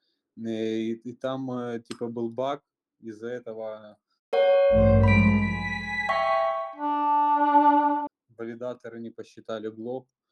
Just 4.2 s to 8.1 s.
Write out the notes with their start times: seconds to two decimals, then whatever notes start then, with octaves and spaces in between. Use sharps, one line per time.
4.33 A#4 C#5 F#5
4.71 A1 G2 C5
5.04 F3 G#3 B5 B6 D7
5.38 G#5 B6
6.09 E5 G5 C#6
6.76 D4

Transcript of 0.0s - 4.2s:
э, и, и там, э, типа, был баг, из-за этого